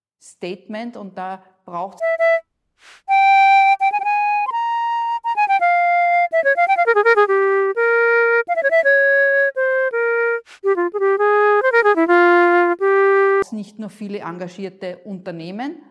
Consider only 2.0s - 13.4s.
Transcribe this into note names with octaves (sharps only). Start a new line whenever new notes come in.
E5
E5
G5
G5
G#5
G5
G#5
C6
A#5
A#5
G#5
G5
F5
E5
C#5
F5
G5
F5
A#4
G#4
A#4
G#4
G4
A#4
F5
E5
C#5
E5
C#5
C5
A#4
G4
F4
G#4
G4
G#4
C5
A#4
G#4
E4
F4
G4